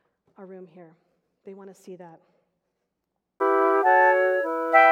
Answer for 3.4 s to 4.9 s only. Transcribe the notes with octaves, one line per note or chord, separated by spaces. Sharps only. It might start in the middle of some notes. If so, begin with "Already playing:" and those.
Already playing: E4 G4 B4
F#4 A4 C#5 F#5 A5
E4 B4
E5 G5